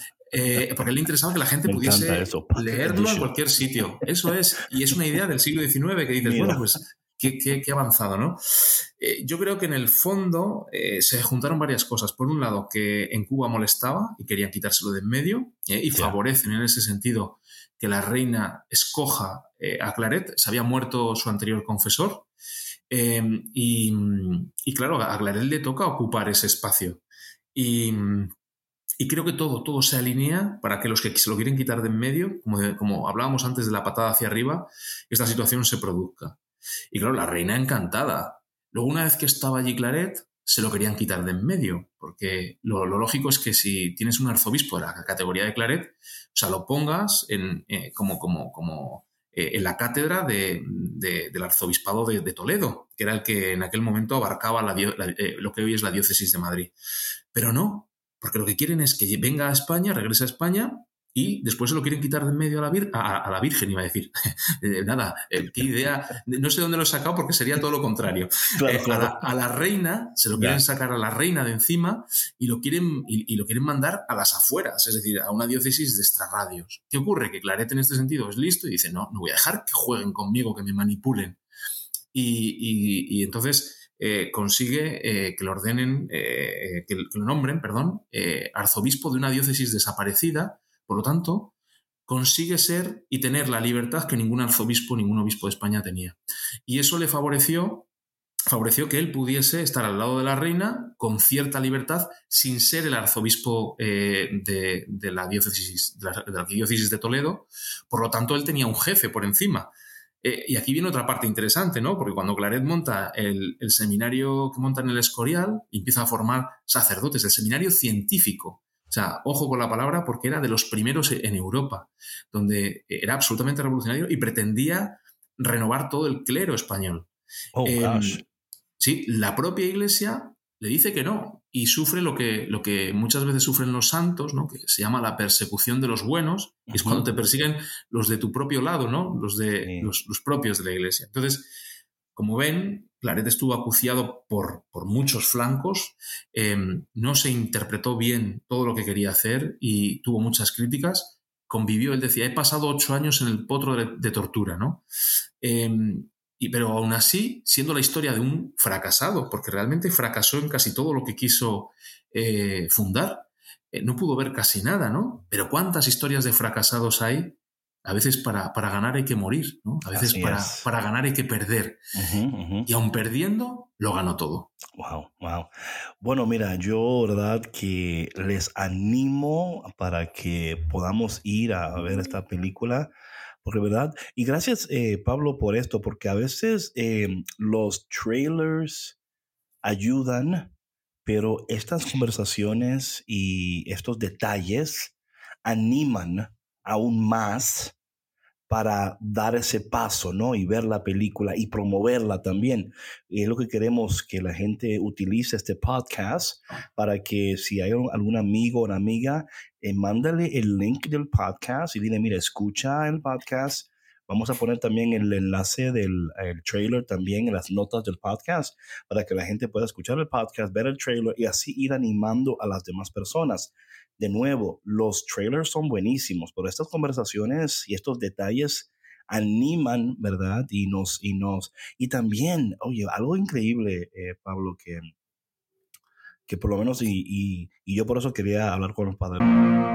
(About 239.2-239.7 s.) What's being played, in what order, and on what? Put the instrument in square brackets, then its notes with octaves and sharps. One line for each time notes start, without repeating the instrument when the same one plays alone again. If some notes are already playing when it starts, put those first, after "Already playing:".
Already playing: [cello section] A#2 F3 A#3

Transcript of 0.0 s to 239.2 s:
Eh, porque le interesaba que la gente pudiese leerlo en cualquier sitio. Eso es, y es una idea del siglo XIX que dices, bueno, pues qué, qué, avanzado, ¿no? yo creo que en el fondo se juntaron varias cosas. Por un lado, que en Cuba molestaba y querían quitárselo de en medio, y favorecen en ese sentido que la reina escoja a Claret. Se había muerto su anterior confesor, Em, y, claro, a Glarel le toca ocupar ese espacio. Y, creo que todo, todo se alinea para que los que se lo quieren quitar de en medio, como, como hablábamos antes de la patada hacia arriba, esta situación se produzca. Y claro, la reina encantada. Luego, una vez que estaba allí Claret, se lo querían quitar de en medio, porque lo, lógico es que si tienes un arzobispo de la categoría de Claret, o sea, lo pongas en, eh, como, como, como eh, en la cátedra del arzobispado de, Toledo, que era el que en aquel momento abarcaba eh, lo que hoy es la diócesis de Madrid. Pero no, porque lo que quieren es que venga a España, regrese a España y después se lo quieren quitar de en medio a la, a, la Virgen, iba a decir. Eh, nada, qué idea, no sé dónde lo he sacado porque sería todo lo contrario. Eh, a, la, reina, se lo quieren sacar a la reina de encima y lo, quieren, y, lo quieren mandar a las afueras, es decir, a una diócesis de extrarradios. ¿Qué ocurre? Que Claret en este sentido es listo y dice, no, no voy a dejar que jueguen conmigo, que me manipulen. Y, entonces... Eh, consigue que lo ordenen, que, lo nombren, perdón, arzobispo de una diócesis desaparecida por lo tanto, consigue ser y tener la libertad que ningún arzobispo, ningún obispo de España tenía. Y eso le favoreció, favoreció que él pudiese estar al lado de la reina con cierta libertad sin ser el arzobispo eh, de, la diócesis, de, la, de Toledo. Por lo tanto, él tenía un jefe por encima. Eh, y aquí viene otra parte interesante, ¿no? Porque cuando Claret monta el, el, seminario que monta en el Escorial, empieza a formar sacerdotes, el seminario científico, sea, ojo con la palabra porque era de los primeros en Europa, donde era absolutamente revolucionario y pretendía renovar todo el clero español. Oh, em, sí, la propia iglesia le dice que no y sufre lo que, lo que muchas veces sufren los santos, ¿no? que se llama la persecución de los buenos, y es cuando te persiguen los de tu propio lado, ¿no? los, de, los, los propios de la iglesia. Entonces, como ven, Claret estuvo acuciado por, por muchos flancos, em, no se interpretó bien todo lo que quería hacer y tuvo muchas críticas. Convivió, él decía, he pasado ocho años en el potro de, tortura, ¿no? Em, y, pero aún así, siendo la historia de un fracasado, porque realmente fracasó en casi todo lo que quiso eh, fundar, eh, no pudo ver casi nada, ¿no? Pero ¿cuántas historias de fracasados hay a veces para, ganar hay que morir, ¿no? A veces para, para, ganar hay que perder. Y aún perdiendo, lo gano todo. Wow, wow. Bueno, mira, yo, verdad, que les animo para que podamos ir a ver esta película. Porque, ¿verdad? Y gracias, eh, Pablo, por esto, porque a veces eh, los trailers ayudan, pero estas conversaciones y estos detalles animan aún más para dar ese paso, ¿no? Y ver la película y promoverla también. Es lo que queremos que la gente utilice este podcast para que si hay algún amigo o una amiga, eh, mándale el link del podcast y dile, mira, escucha el podcast. Vamos a poner también el enlace del trailer también en las notas del podcast para que la gente pueda escuchar el podcast, ver el trailer y así ir animando a las demás personas de nuevo, los trailers son buenísimos, pero estas conversaciones y estos detalles animan, ¿verdad? Y nos, y nos, y también, oye, algo increíble, eh, Pablo, que, que por lo menos, y, y, y, yo por eso quería hablar con el padre